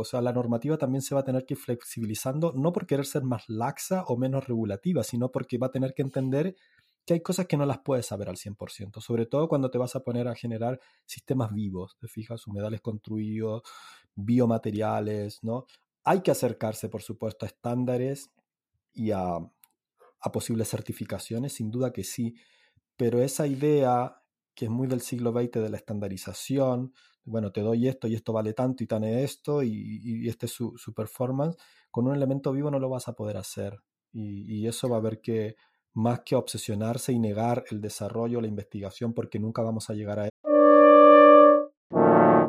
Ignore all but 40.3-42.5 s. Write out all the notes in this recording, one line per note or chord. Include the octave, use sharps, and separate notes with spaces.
D4 B4 C#5 D5
F#2 A#2 D#3 F3 A3 C#4